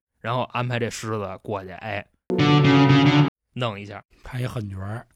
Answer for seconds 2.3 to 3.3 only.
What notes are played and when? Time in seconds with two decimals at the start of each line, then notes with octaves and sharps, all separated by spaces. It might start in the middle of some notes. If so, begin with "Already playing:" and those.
Already playing: F#3 B3 F4 A4
2.39 D3
2.65 C#3
2.89 C#3
3.06 D3